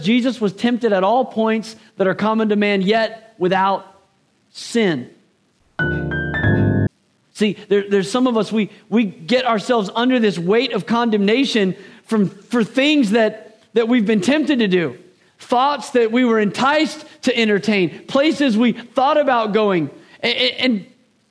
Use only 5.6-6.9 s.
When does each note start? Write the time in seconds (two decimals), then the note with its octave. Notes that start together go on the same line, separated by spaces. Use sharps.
5.79 D#2 D3 F3 F#6
6.11 G6
6.34 A6
6.43 G#1 G2 D3 F3 G#6